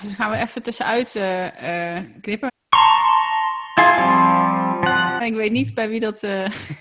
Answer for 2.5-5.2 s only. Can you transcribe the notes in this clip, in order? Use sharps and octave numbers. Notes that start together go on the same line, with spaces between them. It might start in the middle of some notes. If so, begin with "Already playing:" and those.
A5 A#5 C6 C#6
E4 F4 G#4
F3 G3 C4
F3 F#5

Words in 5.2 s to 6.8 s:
En ik weet niet bij wie dat,